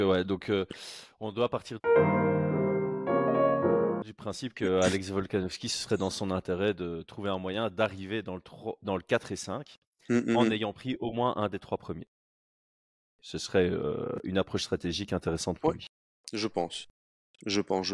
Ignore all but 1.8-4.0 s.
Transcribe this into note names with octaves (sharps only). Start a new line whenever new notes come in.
A#4
G2 D#3 A#3 C5
C3 G3 C4
C#3 F3 A#3 C#5
D#5
C#5
A#2 F3 G#3 C4 A#4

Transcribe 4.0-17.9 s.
du principe que Alex Volkanovski, ce serait dans son intérêt de trouver un moyen d'arriver dans le, tro- dans le 4 et 5 Hum, hum, en hum. ayant pris au moins un des trois premiers. Ce serait euh, une approche stratégique intéressante pour Ouais. lui. Je pense. Je pense, je